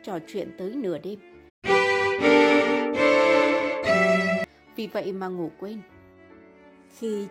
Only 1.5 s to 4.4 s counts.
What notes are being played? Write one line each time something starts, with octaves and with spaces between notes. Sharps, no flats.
G4 B4
B3 D4 G4 A4 A#4
D4 E4 A4 C5 C#5
F#3 G3 E5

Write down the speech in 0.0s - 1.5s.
trò chuyện tới nửa đêm,